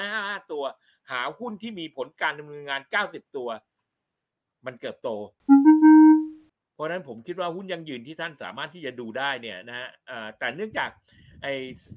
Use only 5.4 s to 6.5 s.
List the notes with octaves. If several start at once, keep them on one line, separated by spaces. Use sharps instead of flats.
C#4
D#4
D#4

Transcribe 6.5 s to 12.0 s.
ราะฉะนั้นผมคิดว่าหุ้นยังยืนที่ท่านสามารถที่จะดูได้เนี่ยนะฮะแต่เนื่องจากไอ้